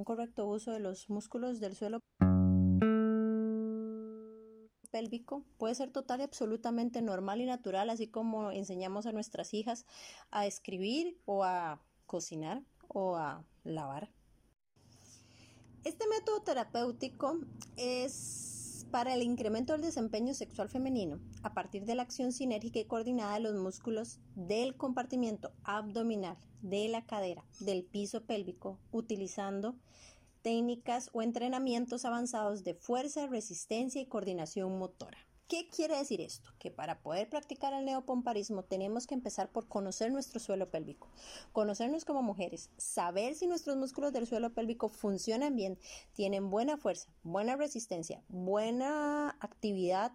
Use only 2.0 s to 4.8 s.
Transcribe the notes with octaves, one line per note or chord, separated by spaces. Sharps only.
F#2
A3